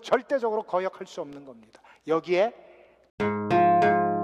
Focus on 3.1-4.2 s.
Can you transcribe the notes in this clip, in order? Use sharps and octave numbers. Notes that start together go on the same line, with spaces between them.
G#2
F3
G#2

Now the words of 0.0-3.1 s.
절대적으로 거역할 수 없는 겁니다. 여기에